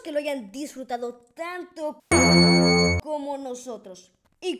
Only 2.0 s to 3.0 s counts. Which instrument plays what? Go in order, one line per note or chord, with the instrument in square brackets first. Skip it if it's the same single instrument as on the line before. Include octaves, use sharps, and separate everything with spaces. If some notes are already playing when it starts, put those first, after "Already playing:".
[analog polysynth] F2 C#7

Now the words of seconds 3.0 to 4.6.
como nosotros. Y